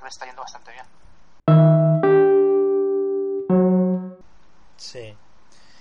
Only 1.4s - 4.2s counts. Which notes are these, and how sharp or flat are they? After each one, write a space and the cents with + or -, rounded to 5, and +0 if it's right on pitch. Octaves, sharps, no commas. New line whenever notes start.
D#3 +5 E5 +0
D4 -15 G4 -5
F#3 +0 C#5 -40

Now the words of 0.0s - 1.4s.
le está yendo bastante bien.